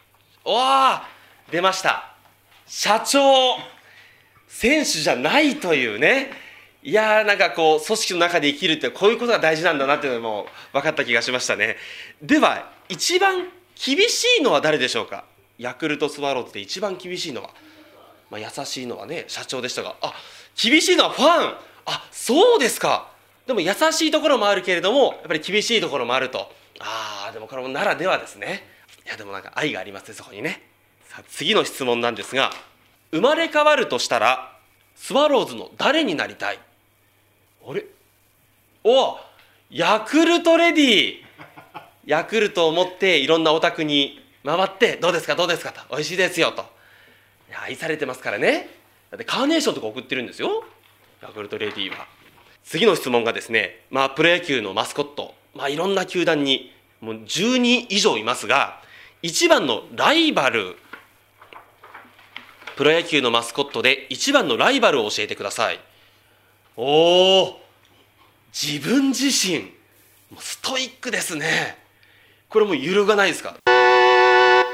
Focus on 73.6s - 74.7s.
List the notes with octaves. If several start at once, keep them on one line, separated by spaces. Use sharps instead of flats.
F#4 B4 A5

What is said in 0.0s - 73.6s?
おー！出ました。社長選手じゃないというね。いやーなんかこう組織の中で生きるってこういうことが大事なんだなっていうのも分かった気がしましたね。では一番厳しいのは誰でしょうか？ヤクルトスワローズで一番厳しいのは、まあ、優しいのはね社長でしたが。あ厳しいのはファン。あそうですか。でも優しいところもあるけれどもやっぱり厳しいところもあると。ああでもこれもならではですね。いやでもなんか愛がありますねそこにね。さあ次の質問なんですが生まれ変わるとしたらスワローズの誰になりたい？あれ？おヤクルトレディヤクルトを持っていろんなお宅に回ってどうですか？どうですか？と。美味しいですよと。愛されてますからね。だってカーネーションとか送ってるんですよ。ヤクルトレディは。次の質問がですねまあプロ野球のマスコット。まあいろんな球団にもう10人以上いますが 一番のライバルプロ野球のマスコットで一番のライバルを教えてください。おお自分自身。ストイックですね。これも揺るがないですか？